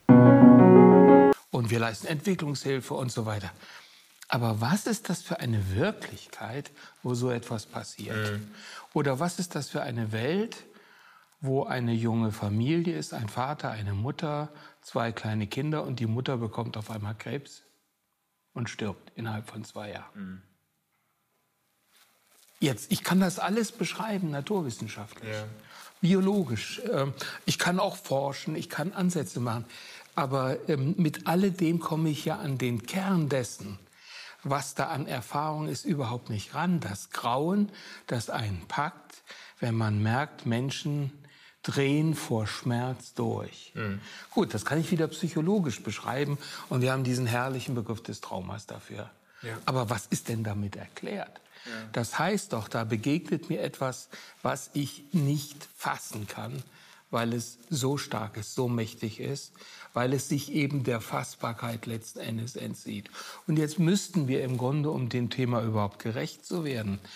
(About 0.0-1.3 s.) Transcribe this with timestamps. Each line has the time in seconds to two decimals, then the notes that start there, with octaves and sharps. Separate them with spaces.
0.09 B2
0.26 C#4
0.41 B2
0.59 F#3
0.76 G#4
0.91 C#4
1.08 C#4